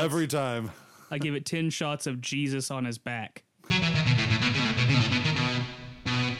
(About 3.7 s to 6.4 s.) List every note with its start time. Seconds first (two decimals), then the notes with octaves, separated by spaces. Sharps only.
3.71 F#3
3.83 E3
3.95 D#3
4.06 B2
4.18 A2
4.30 A2
4.41 B2
4.54 C#3
4.59 B2
4.65 A2
4.77 B2
4.89 C#3
4.94 B2
5.00 A2
5.11 B2
5.24 D#3
5.36 B2
6.06 B2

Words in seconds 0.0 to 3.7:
every time. I give it 10 shots of Jesus on his back.